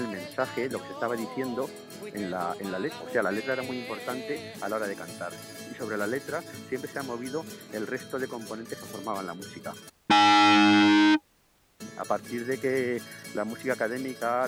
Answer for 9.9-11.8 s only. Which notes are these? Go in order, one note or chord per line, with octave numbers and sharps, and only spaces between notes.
D#4 G#5